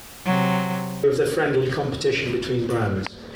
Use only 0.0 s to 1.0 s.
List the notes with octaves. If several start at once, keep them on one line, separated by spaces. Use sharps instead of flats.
C3 F#3